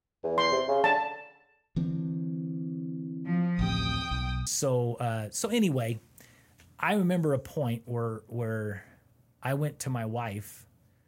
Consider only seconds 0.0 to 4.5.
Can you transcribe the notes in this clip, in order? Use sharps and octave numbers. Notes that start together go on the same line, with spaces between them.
E2
C6
C3
C#3
D3 A5
D3 E3 C4
F3
A1 D2 C3 G5 D#6
B1